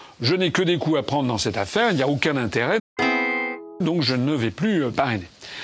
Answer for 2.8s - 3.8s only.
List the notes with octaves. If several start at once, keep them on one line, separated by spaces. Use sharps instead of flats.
B3 C4 E4 G#4 C6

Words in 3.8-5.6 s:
donc je ne vais plus parrainer.